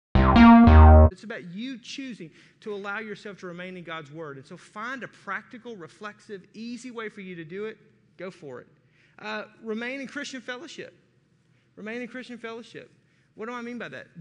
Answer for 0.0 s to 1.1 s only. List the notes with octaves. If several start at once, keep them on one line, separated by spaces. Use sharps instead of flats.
C2
A#3
D#2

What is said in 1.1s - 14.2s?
It's about you choosing to allow yourself to remain in God's Word. And so find a practical, reflexive, easy way for you to do it. Go for it. Uh, remain in Christian fellowship. Remain in Christian fellowship. What do I mean by that?